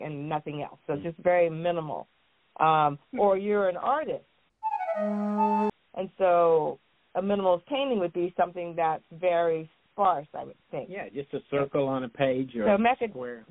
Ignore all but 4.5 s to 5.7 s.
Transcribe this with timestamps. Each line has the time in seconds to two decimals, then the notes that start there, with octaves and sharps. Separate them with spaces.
4.63 A5
4.70 G#5
4.79 F#5
4.86 E5
4.94 G#3 D#5
5.37 A5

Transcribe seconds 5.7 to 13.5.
and so a minimalist painting would be something that's very sparse, I would think. Yeah, just a circle on a page or So a Mecca, square.